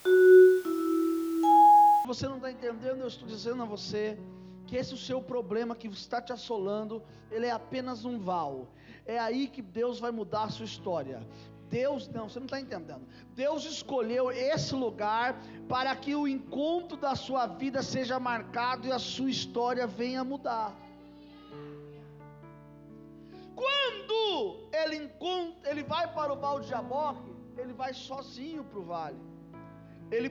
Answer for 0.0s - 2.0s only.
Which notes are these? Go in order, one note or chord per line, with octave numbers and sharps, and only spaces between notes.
F#4
E4
G#5